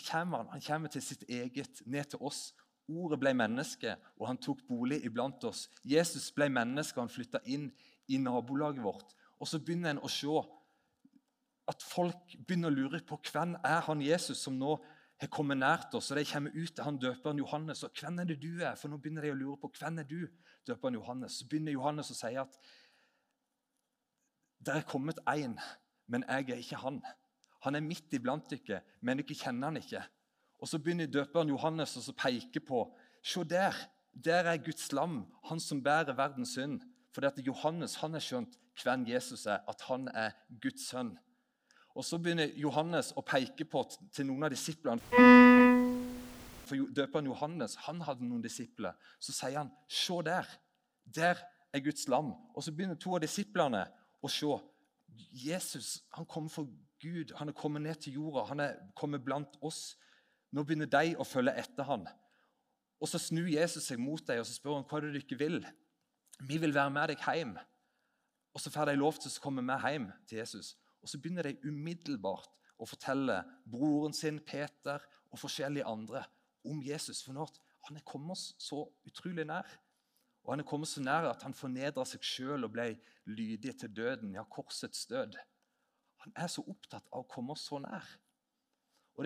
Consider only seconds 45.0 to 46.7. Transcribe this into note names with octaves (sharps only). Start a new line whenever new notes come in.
B3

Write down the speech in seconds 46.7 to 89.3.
for døperen Johannes han hadde noen disipler. Så sier han, 'Se der! Der er Guds lam.' Og Så begynner to av disiplene å se. Jesus han kommer for Gud, han er kommet ned til jorda, han er kommet blant oss. Nå begynner de å følge etter han. Og Så snur Jesus seg mot dem og så spør han, hva er det du ikke vil. Vi vil være med deg hjem. Og Så får de lov til å komme med hjem til Jesus. Og Så begynner de umiddelbart å fortelle broren sin Peter og forskjellige andre om Jesus. For nå, han er kommet oss så utrolig nær. Og han er kommet så nær at han fornedra seg sjøl og ble lydig til døden, ja, korsets død. Han er så opptatt av å komme oss så nær. Og